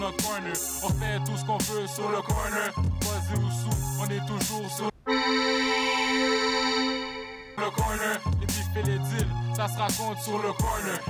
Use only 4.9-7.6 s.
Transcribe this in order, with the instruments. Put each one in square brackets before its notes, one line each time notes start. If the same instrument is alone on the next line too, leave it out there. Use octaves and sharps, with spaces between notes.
[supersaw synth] C4 A4 B5 A#6 C#7 D7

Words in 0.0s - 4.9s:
notre corner. On fait tout ce qu'on veut sur le corner. Posé ou sous, on est toujours sur